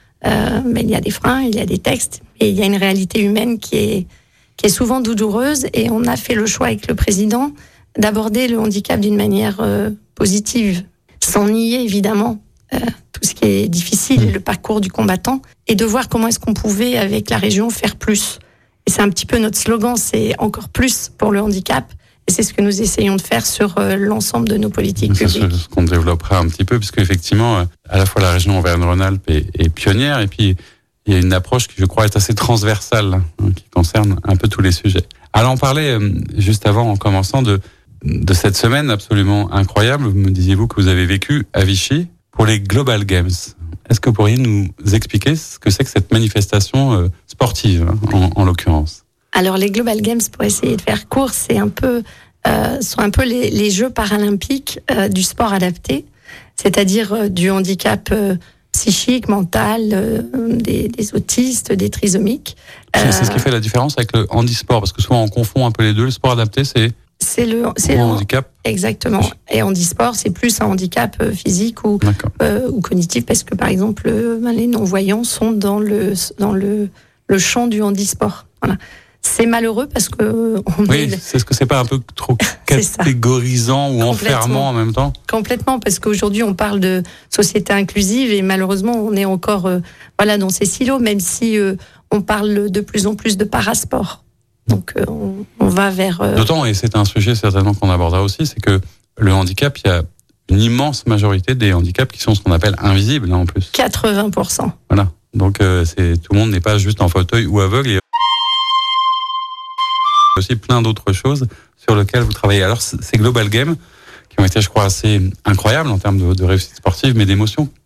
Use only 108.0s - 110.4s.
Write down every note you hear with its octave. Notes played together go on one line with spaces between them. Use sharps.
A#5
C6
C6
D6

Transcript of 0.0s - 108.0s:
euh, mais il y a des freins, il y a des textes, et il y a une réalité humaine qui est qui est souvent douloureuse. Et on a fait le choix avec le président d'aborder le handicap d'une manière positive sans nier évidemment euh, tout ce qui est difficile le parcours du combattant, et de voir comment est-ce qu'on pouvait, avec la région, faire plus. Et c'est un petit peu notre slogan, c'est encore plus pour le handicap. Et c'est ce que nous essayons de faire sur euh, l'ensemble de nos politiques publiques. C'est ce qu'on développera un petit peu, puisque effectivement, euh, à la fois la région Auvergne-Rhône-Alpes est, pionnière, et puis il y a une approche qui, je crois, est assez transversale, hein, qui concerne un peu tous les sujets. Alors, on parlait euh, juste avant, en commençant, de, de cette semaine absolument incroyable. Vous me disiez-vous que vous avez vécu à Vichy pour les Global Games. Est-ce que vous pourriez nous expliquer ce que c'est que cette manifestation sportive, hein, en, en l'occurrence? Alors les Global Games, pour essayer de faire court, c'est un peu euh, sont un peu les, Jeux paralympiques euh, du sport adapté, c'est-à-dire euh, du handicap psychique, mental, des, autistes, des trisomiques. C'est ce qui fait la différence avec le handisport, parce que souvent on confond un peu les deux. Le sport adapté, c'est c'est le, c'est handicap. Exactement. Et handisport, c'est plus un handicap physique ou, ou cognitif, parce que par exemple, les non-voyants sont dans le, dans le, le champ du handisport. Voilà. C'est malheureux parce que. oui, c'est ce que c'est pas un peu trop catégorisant ou enfermant en même temps Complètement, parce qu'aujourd'hui on parle de société inclusive et malheureusement on est encore euh, voilà dans ces silos, même si euh, on parle de plus en plus de parasport. Donc euh, on, va vers. D'autant, et c'est un sujet certainement qu'on abordera aussi, c'est que le handicap, il y a une immense majorité des handicaps qui sont ce qu'on appelle invisibles hein, en plus. 80%. Voilà. Donc euh, tout le monde n'est pas juste en fauteuil ou aveugle, il y a